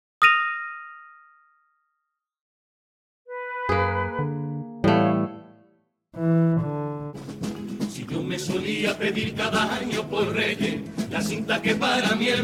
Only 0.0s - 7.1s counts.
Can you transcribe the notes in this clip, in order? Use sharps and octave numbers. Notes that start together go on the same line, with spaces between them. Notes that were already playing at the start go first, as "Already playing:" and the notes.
D#6 F6 A#6 D#7 F7
B4
F#2 A#3 G#4
D3
A2 E3 G3 A3 B3 C#5 F5
E3
D3